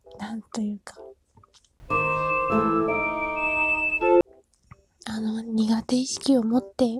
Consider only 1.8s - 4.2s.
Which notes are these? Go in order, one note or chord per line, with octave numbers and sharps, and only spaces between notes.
D#3 C5 D6 E7
E3 A3 E6
D#4 E5 D7
E7
F4 A4 C5 A5